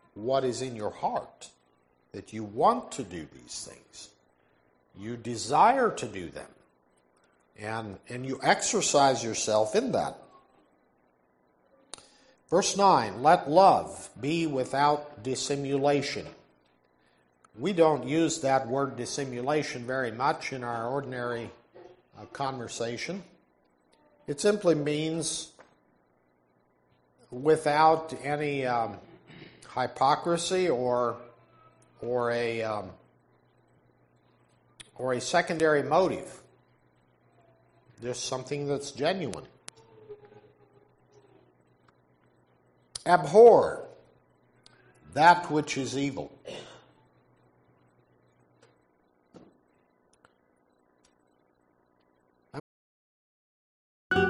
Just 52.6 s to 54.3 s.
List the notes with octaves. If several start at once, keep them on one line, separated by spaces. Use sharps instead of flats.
F#4 G4 F#6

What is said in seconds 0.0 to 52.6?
what is in your heart, that you want to do these things. You desire to do them. And, and you exercise yourself in that. Verse 9 Let love be without dissimulation. We don't use that word dissimulation very much in our ordinary a conversation. It simply means without any um, hypocrisy or or a um, or a secondary motive. There's something that's genuine. Abhor that which is evil. I